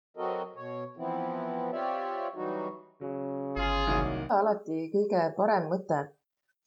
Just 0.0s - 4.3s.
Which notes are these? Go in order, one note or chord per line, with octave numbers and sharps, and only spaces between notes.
F#3 C4 F#4 A4 A#4 D#5
B2 C#5
E3 F3 B3 C4 E4
C4 F4 G4 C#5 D5 E5
E3 F#3 G3 D#4 F#4
C#3 F#3
G1 F4 G#4
C2 D#3 F#3 A#3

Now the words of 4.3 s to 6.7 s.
alati kõige parem mõte.